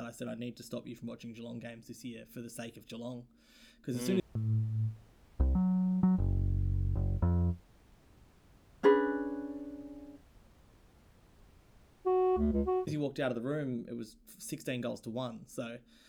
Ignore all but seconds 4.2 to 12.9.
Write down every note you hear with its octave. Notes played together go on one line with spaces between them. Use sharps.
A2
C2
F#3
F#3
F#1
F#1
F2
C#4 D4 G#4 B4
F#4
D2
C#2
F#4